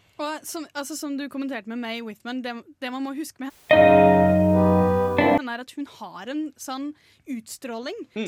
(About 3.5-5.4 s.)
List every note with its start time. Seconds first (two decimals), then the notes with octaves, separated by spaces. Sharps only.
3.71 F#2 C#3 D#4 D#5 F5
4.54 B3 G4 B4
5.18 G2 A#3 C4 D4 E4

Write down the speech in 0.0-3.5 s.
Og som, altså, som du kommenterte med May Whitman, det, det man må huske med